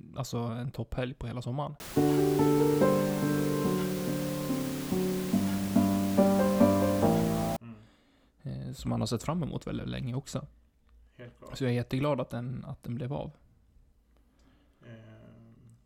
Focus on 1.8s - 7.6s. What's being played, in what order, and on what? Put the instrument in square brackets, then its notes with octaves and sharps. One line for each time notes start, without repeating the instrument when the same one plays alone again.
[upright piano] D3 [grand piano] F#4
[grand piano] G4
[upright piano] D3 [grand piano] A4
[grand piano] A#4
[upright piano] G3 [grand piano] C5
[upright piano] D3
F#3
D3
C4
F#3
G2
G2
[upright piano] G3 [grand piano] D5
[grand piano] C5
[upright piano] G2 [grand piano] D5
[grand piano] C5
[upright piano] A1 [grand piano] A#4